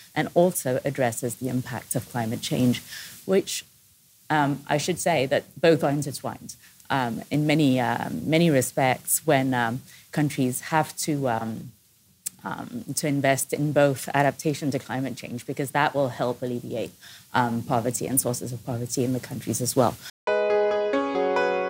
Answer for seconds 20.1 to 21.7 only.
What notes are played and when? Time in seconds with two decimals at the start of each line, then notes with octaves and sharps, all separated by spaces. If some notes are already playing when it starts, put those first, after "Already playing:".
20.27 G#3 B4
20.50 G#4
20.71 G#4
20.93 C#4
21.15 F#3 G#4
21.36 B4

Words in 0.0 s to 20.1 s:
and also addresses the impact of climate change, which um, I should say that both are intertwined um, in many um, many respects when um, countries have to um, um, to invest in both adaptation to climate change because that will help alleviate um, poverty and sources of poverty in the countries as well.